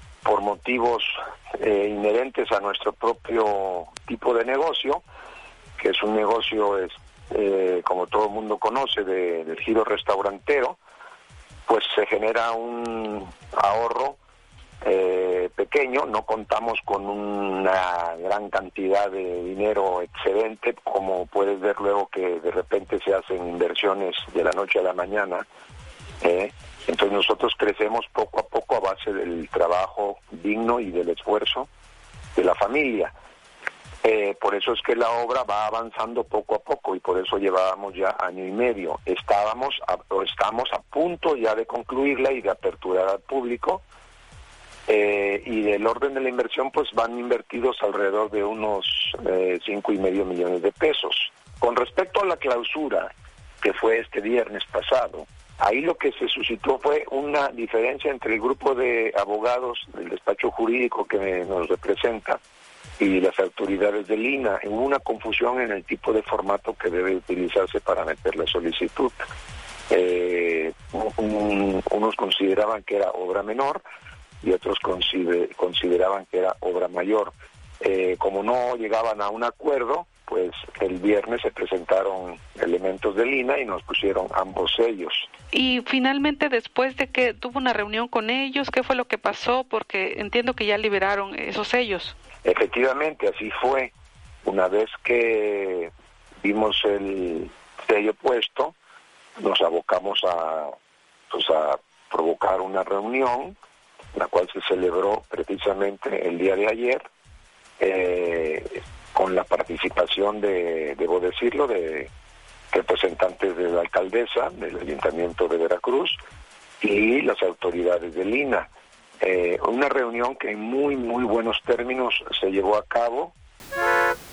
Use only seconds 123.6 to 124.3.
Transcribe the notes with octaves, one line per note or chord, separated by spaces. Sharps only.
F4 A4 B4 C#5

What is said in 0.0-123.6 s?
por motivos eh, inherentes a nuestro propio tipo de negocio, que es un negocio, es, como todo el mundo conoce, de, del giro restaurantero, pues se genera un ahorro eh, pequeño, no contamos con una gran cantidad de dinero excedente, como puedes ver luego que de repente se hacen inversiones de la noche a la mañana. ¿eh? Entonces nosotros crecemos poco a poco a base del trabajo digno y del esfuerzo de la familia. Eh, por eso es que la obra va avanzando poco a poco y por eso llevábamos ya año y medio. Estábamos o estamos a punto ya de concluirla y de aperturar al público eh, y del orden de la inversión pues van invertidos alrededor de unos eh, cinco y medio millones de pesos. Con respecto a la clausura que fue este viernes pasado, ahí lo que se suscitó fue una diferencia entre el grupo de abogados del despacho jurídico que nos representa y las autoridades del INA. Hubo una confusión en el tipo de formato que debe utilizarse para meter la solicitud. Eh, unos consideraban que era obra menor, y otros consideraban que era obra mayor. Eh, como no llegaban a un acuerdo, pues el viernes se presentaron elementos de Lina y nos pusieron ambos sellos. Y finalmente, después de que tuvo una reunión con ellos, ¿qué fue lo que pasó? Porque entiendo que ya liberaron esos sellos. Efectivamente, así fue. Una vez que vimos el sello puesto, nos abocamos a, pues a provocar una reunión la cual se celebró precisamente el día de ayer, eh, con la participación de, debo decirlo, de representantes de la alcaldesa, del Ayuntamiento de Veracruz y las autoridades de Lina. Eh, una reunión que en muy, muy buenos términos se llevó a cabo,